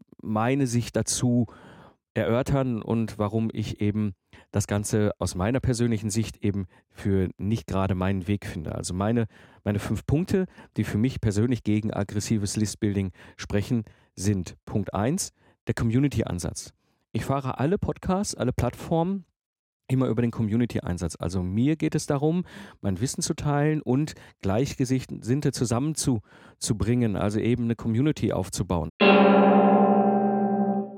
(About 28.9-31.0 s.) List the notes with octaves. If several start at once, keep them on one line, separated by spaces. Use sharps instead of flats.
C2 F#2 G3 G#3